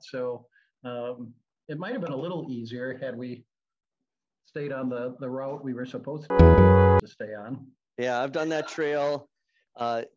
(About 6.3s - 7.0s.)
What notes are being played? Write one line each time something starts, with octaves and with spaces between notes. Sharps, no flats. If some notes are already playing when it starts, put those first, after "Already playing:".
Already playing: F#3 C#4 G#4 B4
E2
F#2